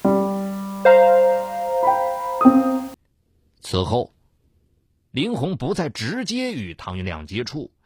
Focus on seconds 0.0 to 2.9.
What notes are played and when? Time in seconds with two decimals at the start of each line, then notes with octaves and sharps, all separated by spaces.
0.04 G3
0.85 C5 F5 A#5
1.83 G5 B5
2.41 C4 D#6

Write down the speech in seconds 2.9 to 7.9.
此后，林红不再直接与唐云亮接触，